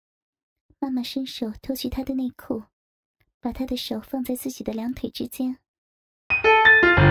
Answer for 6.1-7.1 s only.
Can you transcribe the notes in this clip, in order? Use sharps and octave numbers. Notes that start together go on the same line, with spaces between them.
D#7
A4
A6
F4
G1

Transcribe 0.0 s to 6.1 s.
妈妈伸手脱去他的内裤，把他的手放在自己的两腿之间，